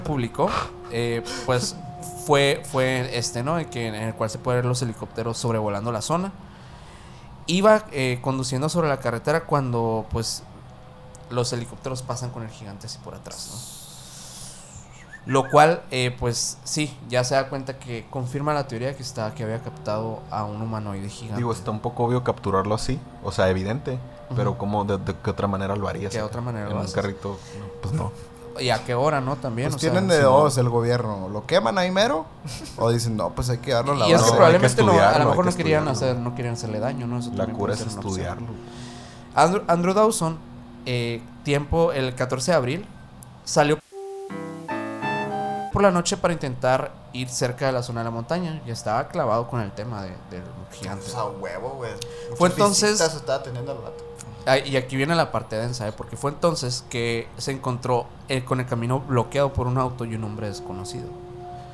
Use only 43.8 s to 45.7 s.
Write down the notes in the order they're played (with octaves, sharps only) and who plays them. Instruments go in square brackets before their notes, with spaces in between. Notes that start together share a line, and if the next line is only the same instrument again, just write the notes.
[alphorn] G4
[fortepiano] G2 [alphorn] E3
[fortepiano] A2 D#5 A5 [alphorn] C#4
[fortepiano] C#2 A2 D3 [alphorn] G#3 [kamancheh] A5
[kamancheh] G5